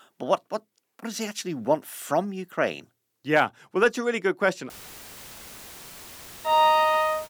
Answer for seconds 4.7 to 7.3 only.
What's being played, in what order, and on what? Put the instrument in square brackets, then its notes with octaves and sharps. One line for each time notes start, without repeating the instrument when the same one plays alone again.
[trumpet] D#5 [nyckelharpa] A#5